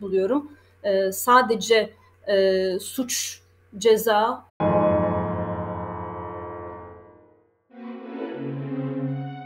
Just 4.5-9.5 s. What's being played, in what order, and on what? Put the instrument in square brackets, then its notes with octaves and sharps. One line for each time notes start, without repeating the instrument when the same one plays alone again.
[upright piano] F#1 F2 G#2 G#5 C6
[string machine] A#3 C4 F#4 B4
A#3 C#4 E4 F#4 A4 B4
C#3 C4
F#5